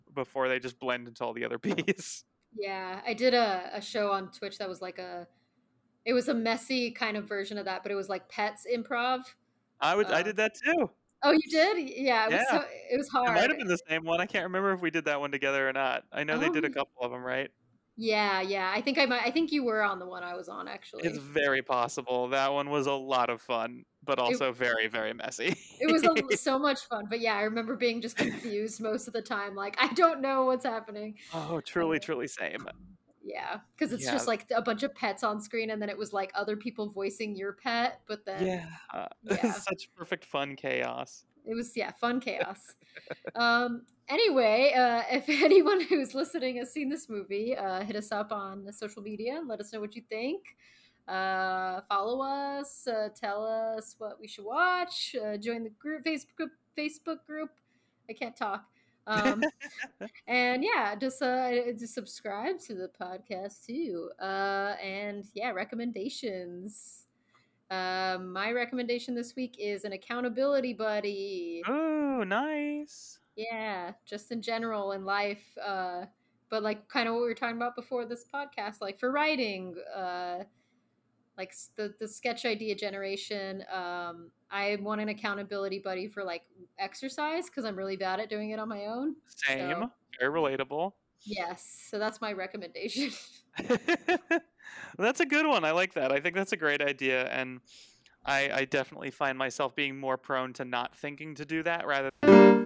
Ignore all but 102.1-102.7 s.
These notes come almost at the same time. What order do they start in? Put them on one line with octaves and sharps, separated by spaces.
D4 G3 A#3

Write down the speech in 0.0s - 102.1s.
before they just blend into all the other bees. Yeah, I did a, a show on Twitch that was like a, it was a messy kind of version of that, but it was like pets improv. I would, uh, I did that too. Oh, you did? Yeah, it, yeah. Was, so, it was hard. It might have been the same one. I can't remember if we did that one together or not. I know oh. they did a oh. couple of them, right? Yeah, yeah. I think I might. I think you were on the one I was on actually. It's very possible. That one was a lot of fun, but also it, very, very messy. it was a, so much fun, but yeah, I remember being just confused most of the time. Like I don't know what's happening. Oh, truly, truly same. Yeah, because it's yeah. just like a bunch of pets on screen, and then it was like other people voicing your pet, but then yeah, yeah. such perfect fun chaos it was yeah fun chaos um anyway uh if anyone who's listening has seen this movie uh hit us up on the social media and let us know what you think Uh, follow us, uh, tell us what we should watch, uh, join the group Facebook group, Facebook group. I can't talk. Um, and yeah, just uh, just subscribe to the podcast too. Uh, and yeah, recommendations. Uh, my recommendation this week is an accountability buddy. Oh, nice. Yeah, just in general in life. Uh, but like kind of what we were talking about before this podcast, like for writing, uh, like the the sketch idea generation. Um, I want an accountability buddy for like exercise because I'm really bad at doing it on my own. Same, so, very relatable. Yes, so that's my recommendation. that's a good one. I like that. I think that's a great idea, and I, I, definitely find myself being more prone to not thinking to do that rather